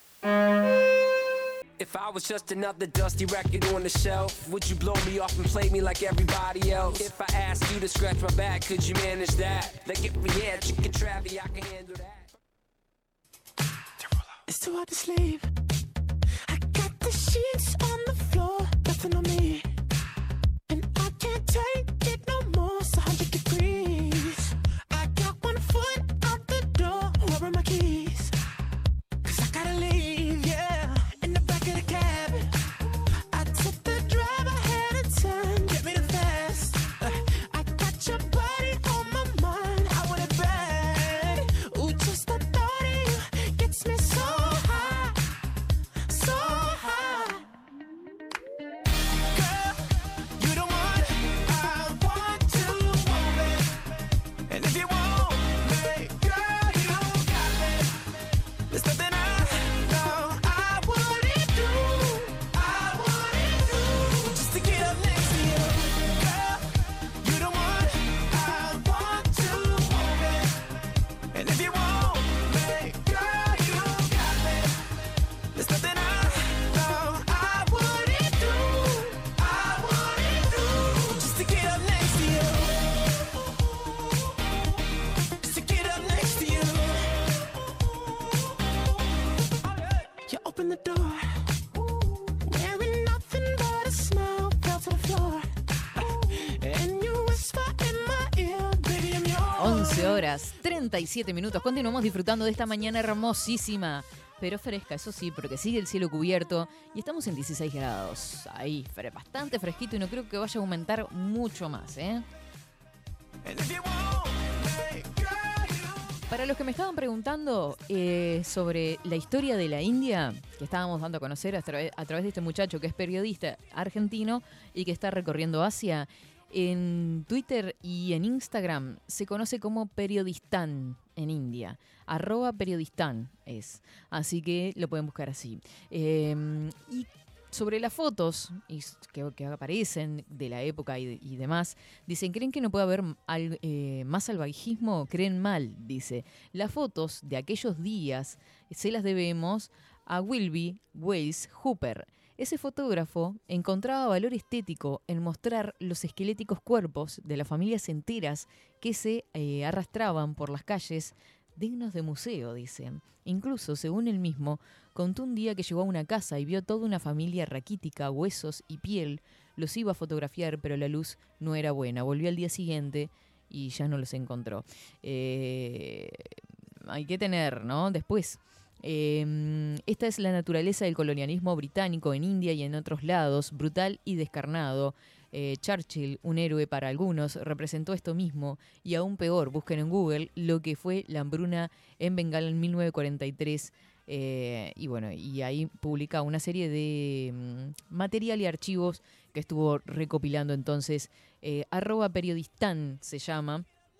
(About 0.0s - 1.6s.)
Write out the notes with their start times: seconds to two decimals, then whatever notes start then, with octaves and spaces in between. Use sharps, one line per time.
0.24 G#3
0.65 C5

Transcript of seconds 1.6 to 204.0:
If I was just another dusty record on the shelf, would you blow me off and play me like everybody else? If I asked you to scratch my back, could you manage that? Like if we had chicken Travie, I can handle that. It's too hard to sleep. I got the sheets on the floor, nothing on me. And I can't take it no more. It's 100 degrees. 37 minutos. Continuamos disfrutando de esta mañana hermosísima, pero fresca, eso sí, porque sigue el cielo cubierto y estamos en 16 grados. Ahí, bastante fresquito y no creo que vaya a aumentar mucho más, ¿eh? Para los que me estaban preguntando eh, sobre la historia de la India, que estábamos dando a conocer a, través- a través de este muchacho que es periodista argentino y que está recorriendo Asia, En Twitter y en Instagram se conoce como Periodistán en India. Arroba Periodistán es. Así que lo pueden buscar así. Eh, y sobre las fotos que, aparecen de la época y, de- y demás, dicen, ¿creen que no puede haber eh, más salvajismo? Creen mal, dice. Las fotos de aquellos días se las debemos a Wilby Wales Hooper. Ese fotógrafo encontraba valor estético en mostrar los esqueléticos cuerpos de las familias enteras que se eh, arrastraban por las calles dignos de museo, dice. Incluso, según él mismo, contó un día que llegó a una casa y vio toda una familia raquítica, huesos y piel. Los iba a fotografiar, pero la luz no era buena. Volvió al día siguiente y ya no los encontró. Eh, hay que tener, ¿no? Después. Eh, esta es la naturaleza del colonialismo británico en India y en otros lados, brutal y descarnado. Eh, Churchill, un héroe para algunos, representó esto mismo y aún peor, busquen en Google lo que fue la hambruna en Bengala en 1943 eh, y bueno, y ahí publica una serie de mm, material y archivos que estuvo recopilando entonces. Eh, arroba periodistán se llama.